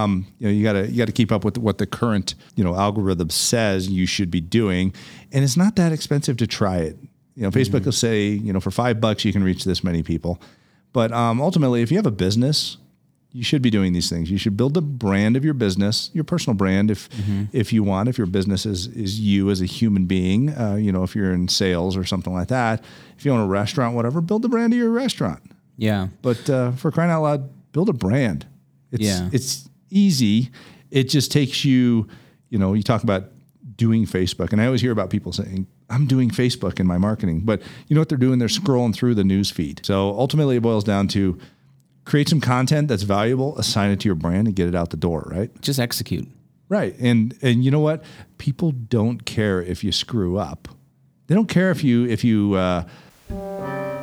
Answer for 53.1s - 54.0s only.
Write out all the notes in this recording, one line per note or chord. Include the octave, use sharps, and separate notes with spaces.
F#3 G3
C#3 C4 D5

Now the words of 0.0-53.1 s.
um, you know you gotta you gotta keep up with what the current you know algorithm says you should be doing. And it's not that expensive to try it. You know facebook will say you know for five bucks you can reach this many people. But um, ultimately if you have a business you should be doing these things. You should build a brand of your business your personal brand if if you want if your business is is you as a human being uh, you know if you're in sales or something like that. If you own a restaurant whatever build the brand of your restaurant yeah, but uh, for crying out loud, build a brand. It's, Yeah. it's easy. It just takes you, you know, you talk about doing Facebook, and I always hear about people saying, I'm doing Facebook in my marketing. But you know what they're doing? They're scrolling through the news feed. So ultimately, it boils down to create some content that's valuable, assign it to your brand, and get it out the door, right? just execute. Right. And and you know what? People don't care if you screw up. They don't care if you if you uh,